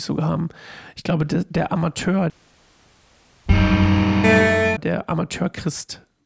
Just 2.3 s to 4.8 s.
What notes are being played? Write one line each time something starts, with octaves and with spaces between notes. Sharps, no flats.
F#2 G3 D#4
A3